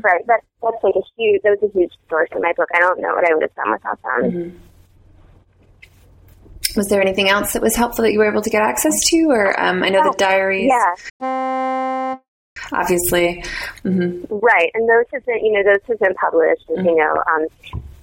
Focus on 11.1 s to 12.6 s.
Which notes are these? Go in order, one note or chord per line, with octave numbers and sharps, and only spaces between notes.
C4